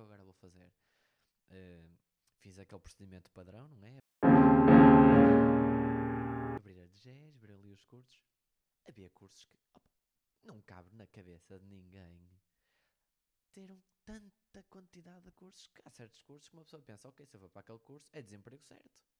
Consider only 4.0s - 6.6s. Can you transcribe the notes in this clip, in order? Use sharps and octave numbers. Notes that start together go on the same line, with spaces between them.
D#2 C#3 F3 C4
D#2 C#3 F3 C4
A#2 G#3 C#4